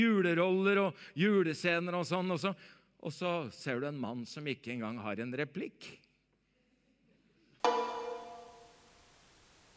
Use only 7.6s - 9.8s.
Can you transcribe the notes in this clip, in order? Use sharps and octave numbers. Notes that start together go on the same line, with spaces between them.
A#3 B4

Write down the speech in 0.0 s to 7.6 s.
juleroller og julescener og sånn, og så, og så ser du en mann som ikke engang har en replikk.